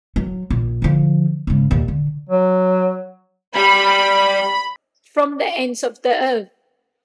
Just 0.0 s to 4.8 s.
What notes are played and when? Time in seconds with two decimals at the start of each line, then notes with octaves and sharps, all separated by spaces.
0.16 F#3
0.50 A#1
0.82 D3 F3
1.47 G#2 C#3
1.71 D#2 A#2
1.88 D3
2.29 F#3
3.56 G3 B5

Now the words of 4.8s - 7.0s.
from the ends of the earth